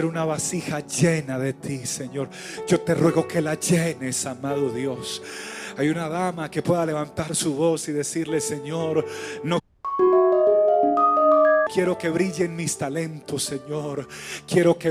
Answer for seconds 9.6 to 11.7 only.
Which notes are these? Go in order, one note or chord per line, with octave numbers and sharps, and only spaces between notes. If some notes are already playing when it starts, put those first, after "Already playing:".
C#6
F#4
E5
D#5
G#4
F5
D4
D#6
D#5
D6
G#6